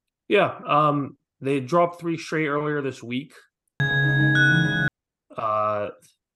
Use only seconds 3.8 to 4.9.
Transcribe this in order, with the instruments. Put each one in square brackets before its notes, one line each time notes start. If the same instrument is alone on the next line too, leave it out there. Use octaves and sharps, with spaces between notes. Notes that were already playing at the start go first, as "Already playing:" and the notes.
Already playing: [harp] C#3 G#3 [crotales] G#6
[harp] B3
D#4
G#3
[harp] B3 [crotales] F#6
[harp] E3
C#3